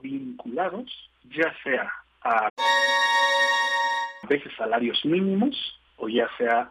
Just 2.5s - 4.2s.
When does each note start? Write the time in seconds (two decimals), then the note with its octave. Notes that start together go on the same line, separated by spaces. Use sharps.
2.60 C#5 A#5 A#6